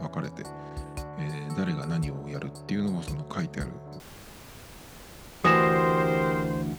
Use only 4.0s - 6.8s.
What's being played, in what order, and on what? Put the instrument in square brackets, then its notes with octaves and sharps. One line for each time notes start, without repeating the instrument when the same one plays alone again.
[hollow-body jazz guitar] D2 E3 [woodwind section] G4 A#4 C5 [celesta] D#6 A#6 E7